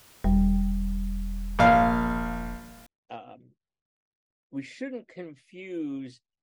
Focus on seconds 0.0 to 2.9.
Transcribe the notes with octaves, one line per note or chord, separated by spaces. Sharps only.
E1 G3
A#1 F5